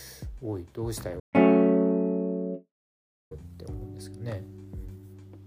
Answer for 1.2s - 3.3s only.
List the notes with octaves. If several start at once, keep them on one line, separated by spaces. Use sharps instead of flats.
F#3 A3 C#4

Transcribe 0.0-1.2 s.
おいどうしたよ？